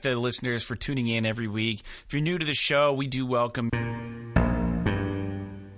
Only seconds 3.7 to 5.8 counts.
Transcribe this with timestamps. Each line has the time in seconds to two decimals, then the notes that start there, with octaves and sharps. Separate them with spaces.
3.73 A#2
4.36 A#1
4.86 G2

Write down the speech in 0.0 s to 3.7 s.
the listeners for tuning in every week. If you're new to the show, we do welcome